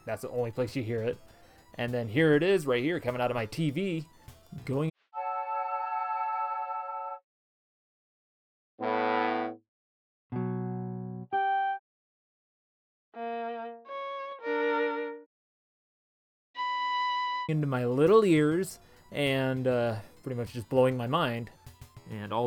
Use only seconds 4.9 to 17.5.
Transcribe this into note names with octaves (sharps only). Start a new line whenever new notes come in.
C#5 F#5 A5 E6
A2 B3
B2 F#3
G4 G5
A#3
C#5
D4 A#4
B5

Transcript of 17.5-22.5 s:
into my little ears, and uh, pretty much just blowing my mind. And all